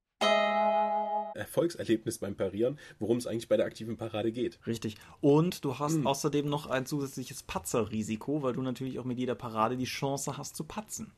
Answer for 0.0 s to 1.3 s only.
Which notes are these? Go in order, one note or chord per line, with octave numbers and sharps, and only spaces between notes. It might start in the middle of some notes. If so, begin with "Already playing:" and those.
G#3 G#4 D#5 E5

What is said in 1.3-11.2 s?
Erfolgserlebnis beim Parieren, worum es eigentlich bei der aktiven Parade geht. Richtig. Und du hast hm. außerdem noch ein zusätzliches Patzerrisiko, weil du natürlich auch mit jeder Parade die Chance hast zu patzen.